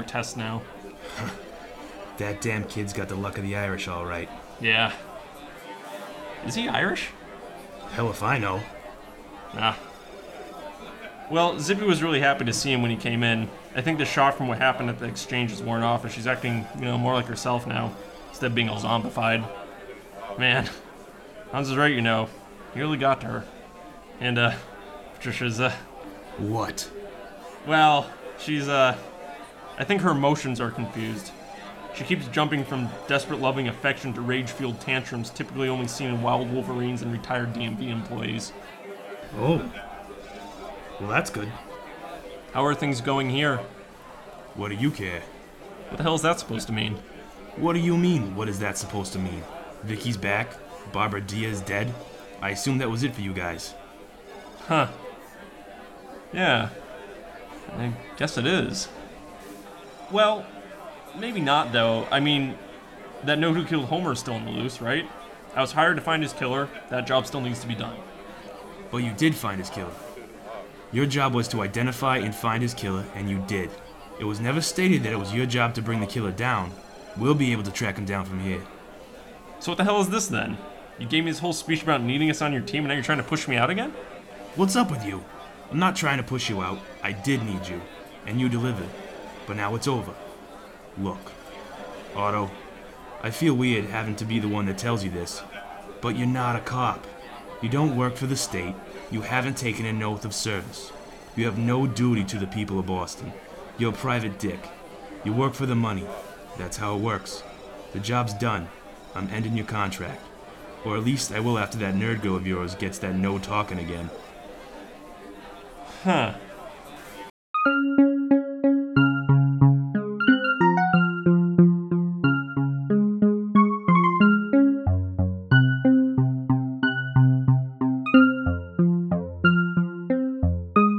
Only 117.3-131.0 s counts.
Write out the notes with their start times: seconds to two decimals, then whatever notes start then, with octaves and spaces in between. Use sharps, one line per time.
117.54 D#6
117.65 C#4 F6
117.98 C#4
118.31 C#4
118.64 C#4
118.96 C#3 F6
119.29 C#3
119.61 C#3
119.95 G#3
120.20 F6
120.27 C4 F#6
120.44 F6
120.60 F3 A#5
120.77 F#5
120.93 F3 F6
121.26 F3
121.58 F3
121.91 F3
122.24 C#3 F6
122.57 C#3
122.90 G#3
123.22 G#3
123.55 G#3 C#6
123.88 F3 C6
123.95 C#6
124.04 C6
124.20 G#3 F6
124.53 C#4
124.87 F#2
125.19 F#2
125.51 C3 F#6
125.85 C4
126.18 C3
126.50 C3
126.83 C3 F#6
127.16 C3
127.48 C3
127.81 C3
128.06 D#6
128.14 C4 F6
128.46 F2
128.79 F3
129.11 F2
129.44 F3 F6
129.77 F3
130.10 C4
130.43 F2
130.76 G#3 D#6